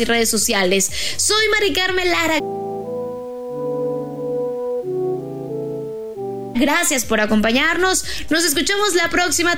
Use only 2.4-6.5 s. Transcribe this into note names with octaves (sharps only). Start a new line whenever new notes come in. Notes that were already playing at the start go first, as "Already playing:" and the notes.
Already playing: A2 E3 G3 B3 E4 G4
B3 B4
D3 A3 C#4
B3 B4
C#3 E3 B3 F#4
G4
A3 A4
B2 G3 D4 G4